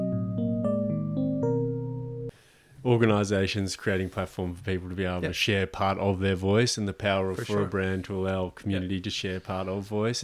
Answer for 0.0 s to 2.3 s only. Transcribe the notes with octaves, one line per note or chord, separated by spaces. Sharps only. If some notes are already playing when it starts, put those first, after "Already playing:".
Already playing: B2 F#3 C4 D#5
A2
A#3
G#3 D5
D#3
C4
B2 A#4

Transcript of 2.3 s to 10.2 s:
organizations creating platform for people to be able Yep. to share part of their voice and the power of For for, sure. a brand to allow community to share part of voice.